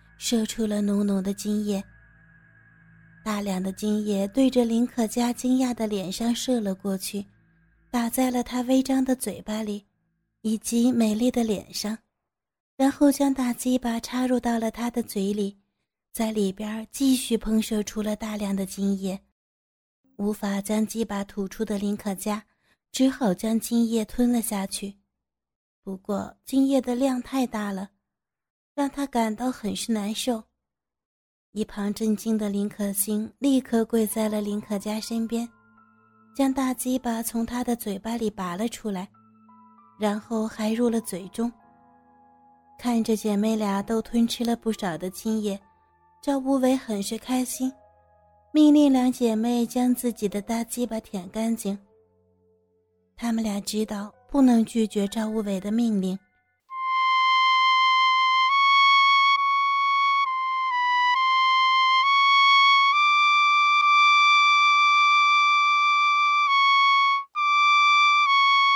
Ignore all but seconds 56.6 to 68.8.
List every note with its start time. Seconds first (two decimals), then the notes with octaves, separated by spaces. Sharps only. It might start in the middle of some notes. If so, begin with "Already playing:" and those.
56.71 C6
58.49 C#6
59.38 C#6
60.26 C6
60.71 B5
61.15 C6
62.03 C#6
62.93 D6
63.82 D6
66.48 C#6
67.37 D6
68.26 C#6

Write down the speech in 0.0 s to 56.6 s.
射出了浓浓的精液。大量的精液对着林可嘉惊讶的脸上射了过去，打在了她微张的嘴巴里，以及美丽的脸上，然后将大鸡巴插入到了她的嘴里。在里边继续喷射出了大量的精液，无法将鸡巴吐出的林可嘉只好将精液吞了下去。不过今夜的量太大了，让他感到很是难受。一旁震惊的林可欣立刻跪在了林可嘉身边，将大鸡巴从他的嘴巴里拔了出来，然后还入了嘴中。看着姐妹俩都吞吃了不少的精液，赵无为很是开心，命令两姐妹将自己的大鸡巴舔干净。他们俩知道不能拒绝赵无为的命令，